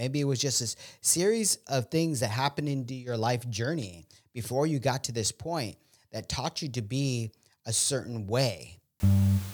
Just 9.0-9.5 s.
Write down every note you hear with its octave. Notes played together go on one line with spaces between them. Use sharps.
G2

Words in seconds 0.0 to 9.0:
Maybe it was just this series of things that happened into your life journey before you got to this point that taught you to be a certain way.